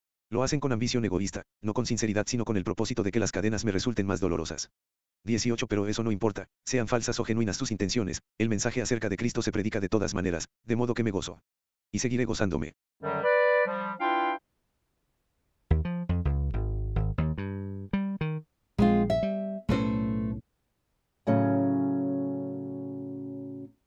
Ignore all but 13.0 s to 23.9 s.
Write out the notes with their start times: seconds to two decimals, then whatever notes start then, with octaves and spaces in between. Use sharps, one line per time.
13.02 F#2 D3 D#3 F#3 G3
13.23 B4 D5
13.66 F3 G3
14.00 D4 E4 F4 B4 F5 G5
15.70 D#2
15.85 F3
16.09 F2
16.25 C#2
16.54 G#1
16.96 G#1
17.18 D#2
17.38 G2
17.93 G3
18.21 D#3
18.78 A#1 G#3 C4 F4
19.10 E5
19.23 G3
19.69 B1 A2 A3 C#4 B4 C5
21.27 A2 C#3 F#3 C#4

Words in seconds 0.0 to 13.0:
Lo hacen con ambición egoísta, no con sinceridad sino con el propósito de que las cadenas me resulten más dolorosas. 18 Pero eso no importa, sean falsas o genuinas sus intenciones, el mensaje acerca de Cristo se predica de todas maneras, de modo que me gozo. Y seguiré gozándome.